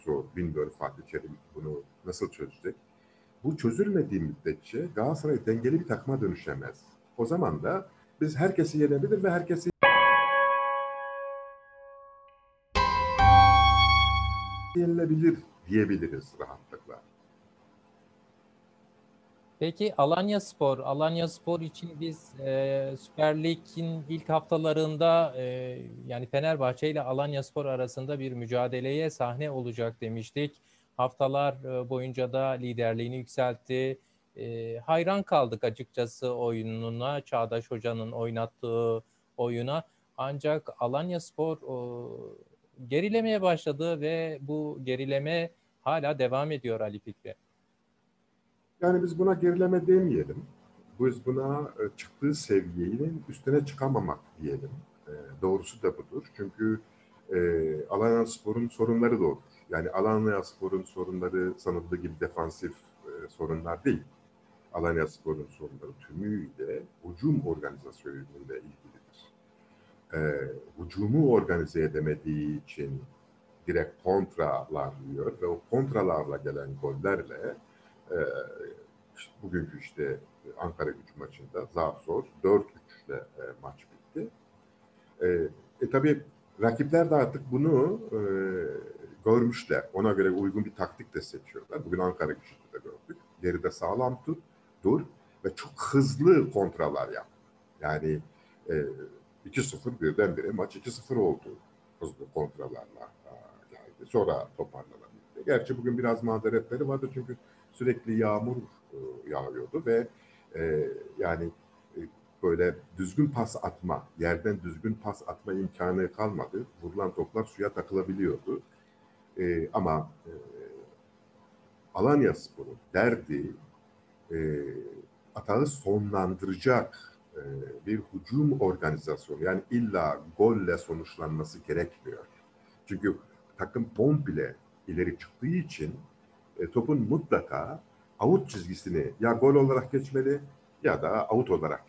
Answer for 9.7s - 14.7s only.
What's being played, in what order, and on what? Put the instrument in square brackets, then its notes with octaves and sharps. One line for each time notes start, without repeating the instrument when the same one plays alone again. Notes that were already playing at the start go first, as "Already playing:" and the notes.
[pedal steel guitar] C#5 G#5 B5
[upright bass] E2 [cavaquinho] C5 B5
[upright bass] C#2 G2 [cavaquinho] G5 [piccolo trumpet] C#6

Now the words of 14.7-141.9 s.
yenilebilir diyebiliriz rahatlıkla. Peki Alanya Spor, Alanya Spor için biz e, Süper Lig'in ilk haftalarında e, yani Fenerbahçe ile Alanya Spor arasında bir mücadeleye sahne olacak demiştik. Haftalar e, boyunca da liderliğini yükseltti. E, hayran kaldık açıkçası oyununa, Çağdaş Hoca'nın oynattığı oyuna. Ancak Alanya Spor o, gerilemeye başladı ve bu gerileme hala devam ediyor Ali Fikri. Yani biz buna gerileme demeyelim. Biz buna e, çıktığı seviyenin üstüne çıkamamak diyelim. E, doğrusu da budur. Çünkü e, Alanya Spor'un sorunları da olur. Yani Alanya Spor'un sorunları sanıldığı gibi defansif e, sorunlar değil. Alanya Spor'un sorunları tümüyle hücum organizasyonuyla ilgilidir. E, hücumu organize edemediği için direkt kontralar yiyor ve o kontralarla gelen gollerle e, işte bugünkü işte Ankara gücü maçında zar zor 4-3 ile e, maç bitti. E, e tabii rakipler de artık bunu e, görmüşler. Ona göre uygun bir taktik de seçiyorlar. Bugün Ankara gücü'nde de gördük. Geride sağlam tut, dur ve çok hızlı kontralar yap. Yani e, 2-0 birdenbire maç 2-0 oldu. Hızlı kontralarla e, geldi. Sonra toparlanabildi. Gerçi bugün biraz mazeretleri vardı çünkü sürekli yağmur e, yağıyordu ve e, yani e, böyle düzgün pas atma, yerden düzgün pas atma imkanı kalmadı. Vurulan toplar suya takılabiliyordu. E, ama e, Alanya Spor'un derdi e, atağı sonlandıracak e, bir hücum organizasyonu. Yani illa golle sonuçlanması gerekmiyor. Çünkü takım komple ileri çıktığı için e, topun mutlaka out çizgisini ya gol olarak geçmeli ya da out olarak